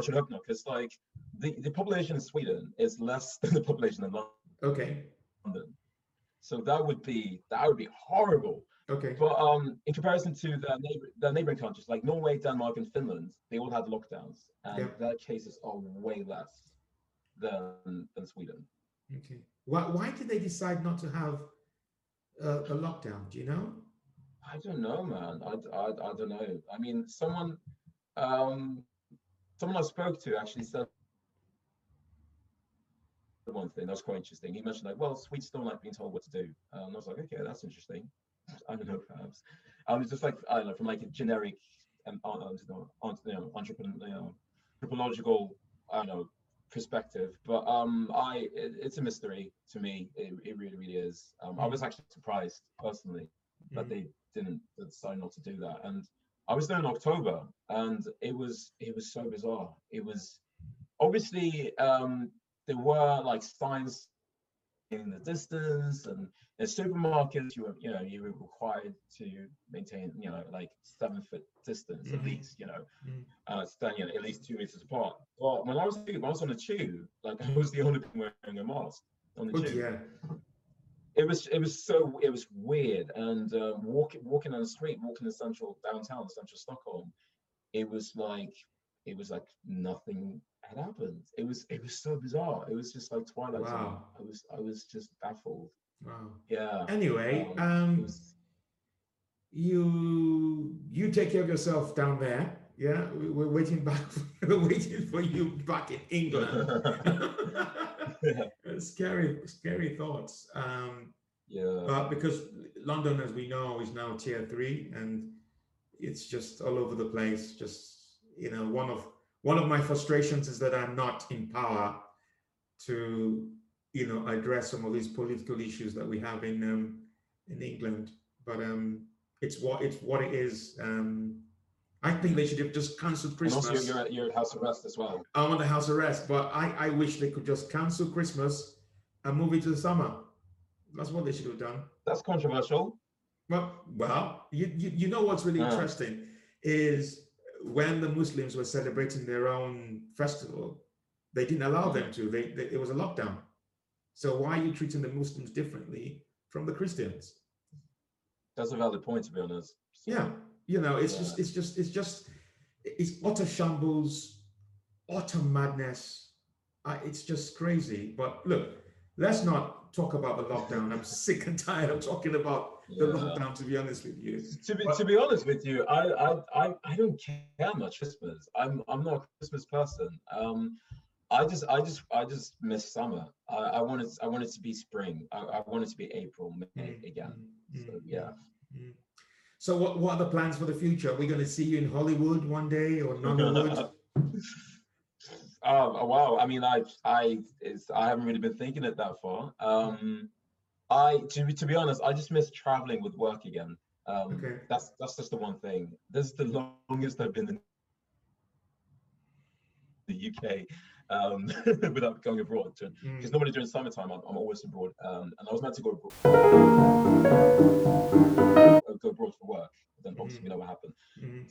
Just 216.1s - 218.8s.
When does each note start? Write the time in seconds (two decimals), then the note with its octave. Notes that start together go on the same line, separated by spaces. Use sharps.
216.25 G1 B4
216.34 A#4
216.43 G#4
216.52 G2 E3 A#3 A#4
216.77 G1
217.04 G2 E3
217.25 C#5
217.31 G1 B3 B4
217.58 G2 D#3
217.85 G1
218.12 G2 D#3
218.38 G2 B3 B4
218.56 D#4 D#5
218.65 D#3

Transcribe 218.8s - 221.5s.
go abroad for work. But then obviously Mhm. you know what happened. Mm.